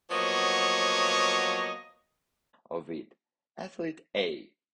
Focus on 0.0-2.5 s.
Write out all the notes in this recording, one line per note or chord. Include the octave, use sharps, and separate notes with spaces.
F3 F#3 A#3 B3 C#5 D#5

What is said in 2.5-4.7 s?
of it, athlete A